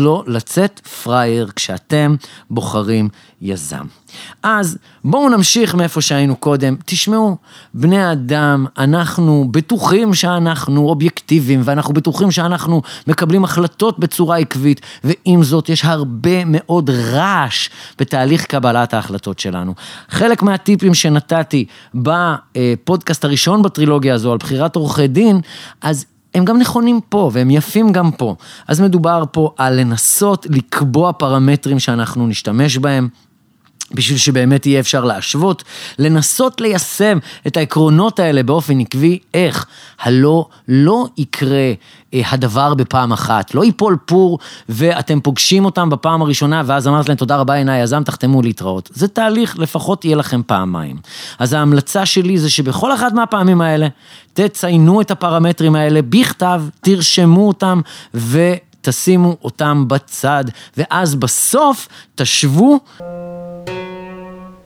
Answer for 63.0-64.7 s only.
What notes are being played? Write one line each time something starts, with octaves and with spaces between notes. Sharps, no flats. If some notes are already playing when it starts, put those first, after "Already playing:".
Already playing: F3
F#3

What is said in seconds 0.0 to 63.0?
לא לצאת פראייר כשאתם בוחרים יזם. אז בואו נמשיך מאיפה שהיינו קודם. תשמעו, בני אדם, אנחנו בטוחים שאנחנו אובייקטיביים, ואנחנו בטוחים שאנחנו מקבלים החלטות בצורה עקבית, ועם זאת יש הרבה מאוד רעש בתהליך קבלת ההחלטות שלנו. חלק מהטיפים שנתתי בפודקאסט הראשון בטרילוגיה הזו על בחירת עורכי דין, אז הם גם נכונים פה, והם יפים גם פה. אז מדובר פה על לנסות לקבוע פרמטרים שאנחנו נשתמש בהם. בשביל שבאמת יהיה אפשר להשוות, לנסות ליישם את העקרונות האלה באופן עקבי, איך? הלא לא יקרה אה, הדבר בפעם אחת, לא ייפול פור ואתם פוגשים אותם בפעם הראשונה ואז אמרת להם תודה רבה הנה היזם, תחתמו להתראות. זה תהליך, לפחות יהיה לכם פעמיים. אז ההמלצה שלי זה שבכל אחת מהפעמים האלה, תציינו את הפרמטרים האלה בכתב, תרשמו אותם ו... תשימו אותם בצד, ואז בסוף תשוו